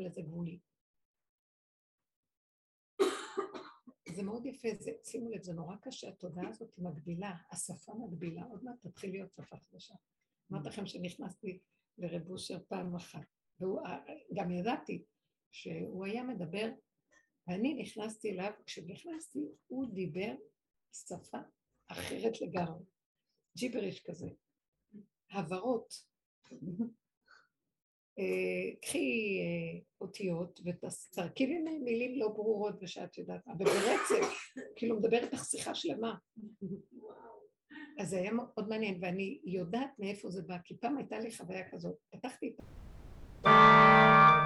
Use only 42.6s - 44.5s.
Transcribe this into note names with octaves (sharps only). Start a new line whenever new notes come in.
D#3 G3 A3 D6